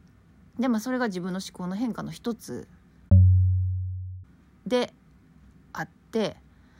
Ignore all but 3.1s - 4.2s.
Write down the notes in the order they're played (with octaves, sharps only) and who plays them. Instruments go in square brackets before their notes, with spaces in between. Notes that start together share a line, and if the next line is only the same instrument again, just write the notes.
[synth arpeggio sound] F#2